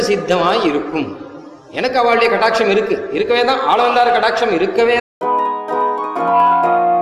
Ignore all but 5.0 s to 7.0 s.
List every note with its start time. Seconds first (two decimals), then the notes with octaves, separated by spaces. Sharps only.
5.21 G#3 B3 D#4 B4
5.38 A#5
5.45 G#5
5.68 G#3 B3 D#4 A#5
5.80 A#5
5.98 C#6
6.04 D#6
6.16 F3 A#3 C#4 F4 C#6
6.27 B5
6.40 G#5
6.46 F5 F#5
6.63 F3 A#3 C#4 F4 D#5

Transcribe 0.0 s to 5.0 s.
சித்தமாய் இருக்கும் எனக்கு அவளுடைய கடாட்சம் இருக்கு. இருக்கவே தான். ஆளவந்தார் கடாட்சம் இருக்கவே